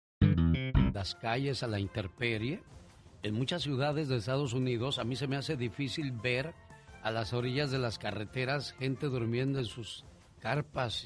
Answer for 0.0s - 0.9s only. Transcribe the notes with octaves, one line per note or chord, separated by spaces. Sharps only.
G2 D3 E3
E2
C3
F#1 C2 A#2